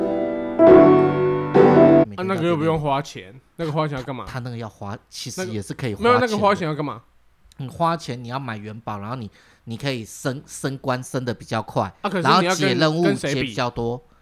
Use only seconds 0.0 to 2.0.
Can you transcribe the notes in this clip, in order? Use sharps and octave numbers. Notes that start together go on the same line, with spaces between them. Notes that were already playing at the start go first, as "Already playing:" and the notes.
Already playing: B2 G3 B3 E4
E4
G2 D3 F#3 B3 F#4
G2 D3 F#3 B3 G4
E4